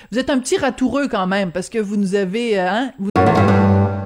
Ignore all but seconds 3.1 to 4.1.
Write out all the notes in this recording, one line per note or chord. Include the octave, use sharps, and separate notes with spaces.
F#2
E2
G2
G2